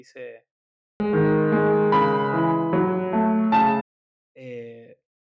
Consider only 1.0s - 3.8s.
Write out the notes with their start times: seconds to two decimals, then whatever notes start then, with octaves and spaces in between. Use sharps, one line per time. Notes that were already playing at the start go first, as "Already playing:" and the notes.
Already playing: G#3
1.13 D#3
1.52 G#3
1.92 C#3 B5
2.32 E3
2.73 F#3
3.13 A3
3.52 C#3 A5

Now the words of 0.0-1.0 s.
dice.